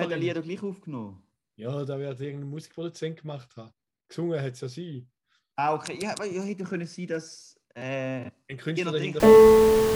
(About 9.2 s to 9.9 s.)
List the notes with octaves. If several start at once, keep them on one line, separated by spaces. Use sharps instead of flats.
A3